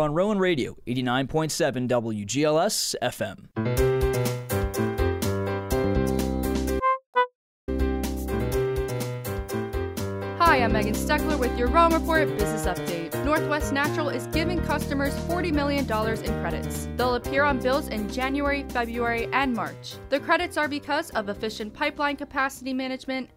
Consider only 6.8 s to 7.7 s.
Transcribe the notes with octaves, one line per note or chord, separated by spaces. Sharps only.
C5
B4